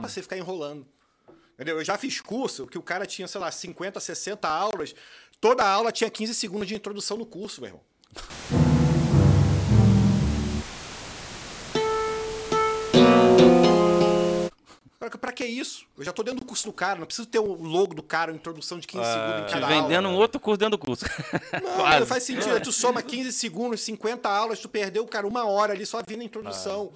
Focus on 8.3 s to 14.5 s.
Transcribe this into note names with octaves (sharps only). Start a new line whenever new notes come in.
G1 D#2 C#3 E3 F3 B3
D2 G2 C#3 E3
C#2 A2 C3 D#3 G3
D2
A4
A4
B2 F#3 A#3 B4
F3 B3
G#3 C6
G#3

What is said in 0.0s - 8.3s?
para você ficar enrolando. Entendeu? Eu já fiz curso que o cara tinha, sei lá, 50, 60 aulas. Toda aula tinha 15 segundos de introdução no curso, meu irmão.